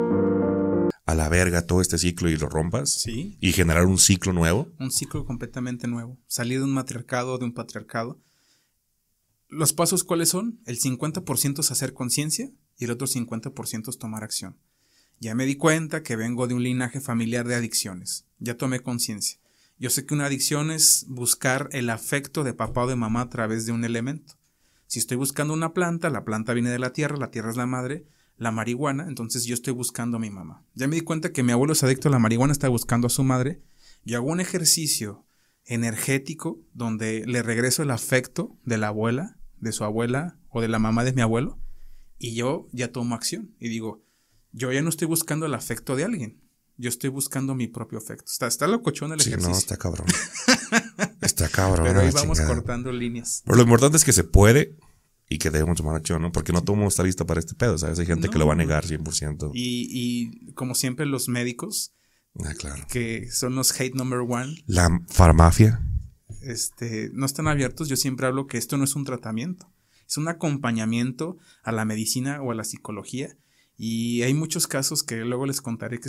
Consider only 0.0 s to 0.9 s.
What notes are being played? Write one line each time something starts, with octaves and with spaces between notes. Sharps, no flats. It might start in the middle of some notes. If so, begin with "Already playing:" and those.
Already playing: F3 A#3 D4
G2
D4
F3